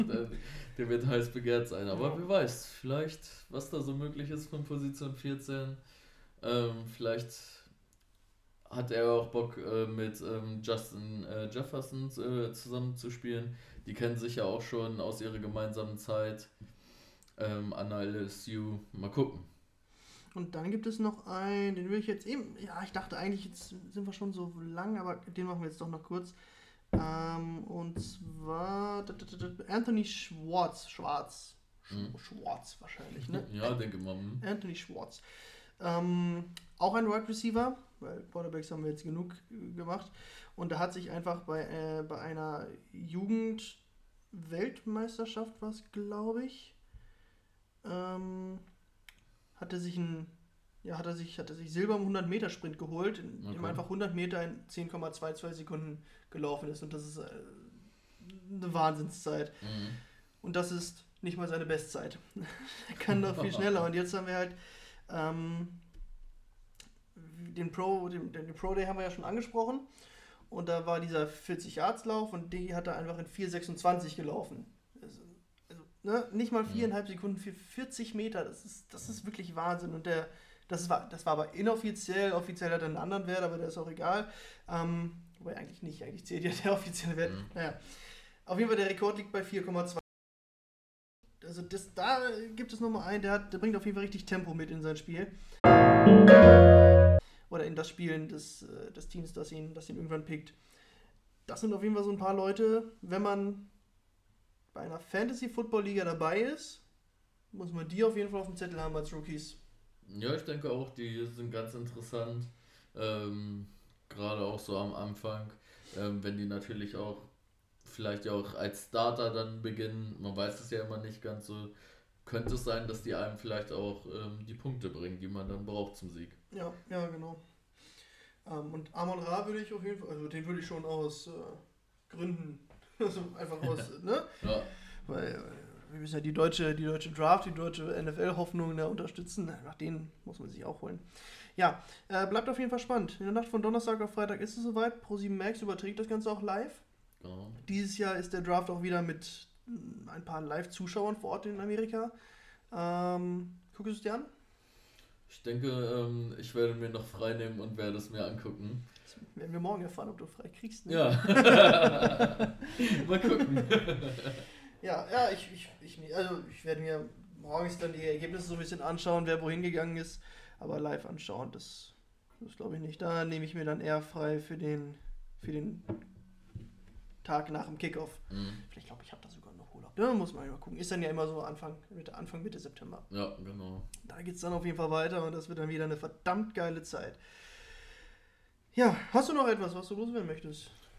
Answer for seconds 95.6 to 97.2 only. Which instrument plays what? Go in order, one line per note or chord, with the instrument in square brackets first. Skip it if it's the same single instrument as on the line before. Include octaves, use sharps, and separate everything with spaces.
[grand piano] A1 B2 F5
[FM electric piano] G3 A3
[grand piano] A#3 G#6 [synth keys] B4 C#5 D#5
[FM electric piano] F2 [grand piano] F4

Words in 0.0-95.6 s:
der, der, wird heiß begehrt sein. Aber ja. wer weiß, vielleicht, was da so möglich ist von Position 14. Ähm, vielleicht hat er auch Bock äh, mit ähm, Justin äh, Jefferson äh, zusammen zu spielen. Die kennen sich ja auch schon aus ihrer gemeinsamen Zeit ähm, an LSU. Mal gucken. Und dann gibt es noch einen, den will ich jetzt eben, ja, ich dachte eigentlich, jetzt sind wir schon so lang, aber den machen wir jetzt doch noch kurz. Ähm, und zwar Anthony Schwartz, Schwarz, hm. Schwarz wahrscheinlich, ne? Ja, denke mal. Hm. Anthony Schwartz. Ähm, auch ein Wide Receiver, weil Quarterbacks haben wir jetzt genug gemacht. Und da hat sich einfach bei, äh, bei einer Jugend-Weltmeisterschaft, was glaube ich, ähm, hat er sich ein ja, hat er sich, hat er sich Silber im 100-Meter-Sprint geholt, in okay. dem einfach 100 Meter in 10,22 Sekunden gelaufen ist. Und das ist äh, eine Wahnsinnszeit. Mhm. Und das ist nicht mal seine Bestzeit. er kann noch viel schneller. Und jetzt haben wir halt ähm, den Pro, den, den Pro Day haben wir ja schon angesprochen. Und da war dieser 40-Yards-Lauf und die hat er einfach in 4,26 gelaufen. Also, ne? Nicht mal mhm. viereinhalb Sekunden für 40 Meter. Das ist, das ist wirklich Wahnsinn. Und der, das war, das war aber inoffiziell. Offiziell hat er einen anderen Wert, aber der ist auch egal. Ähm, wobei eigentlich nicht. Eigentlich zählt ja der offizielle Wert. Mhm. Naja. Auf jeden Fall, der Rekord liegt bei 4,2. Also das, da gibt es nochmal einen, der, hat, der bringt auf jeden Fall richtig Tempo mit in sein Spiel